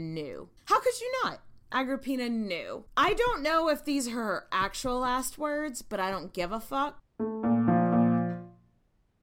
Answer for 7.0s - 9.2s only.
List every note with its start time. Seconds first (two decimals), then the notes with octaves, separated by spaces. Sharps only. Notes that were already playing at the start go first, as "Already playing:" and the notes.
7.19 A3
7.43 A#2
7.68 F3
7.92 A#2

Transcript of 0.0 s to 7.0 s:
knew. How could you not? Agrippina knew. I don't know if these are her actual last words, but I don't give a fuck